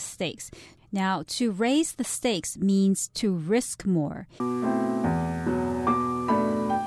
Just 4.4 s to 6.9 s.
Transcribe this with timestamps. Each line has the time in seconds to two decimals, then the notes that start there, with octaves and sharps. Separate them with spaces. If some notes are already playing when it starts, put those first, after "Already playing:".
Already playing: B2 D6
4.62 A3 C4 E4
5.04 E2
5.46 B2 F#3
5.87 B2 D6
6.28 A3 D4 B5
6.69 G5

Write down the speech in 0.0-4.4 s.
stakes. Now, to raise the stakes means to risk more.